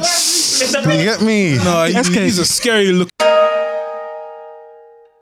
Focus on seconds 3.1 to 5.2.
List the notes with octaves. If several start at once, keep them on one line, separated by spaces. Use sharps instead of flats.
A#4 D#5 G5 G#5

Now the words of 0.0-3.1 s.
You get me? No, SK. he's a scary look.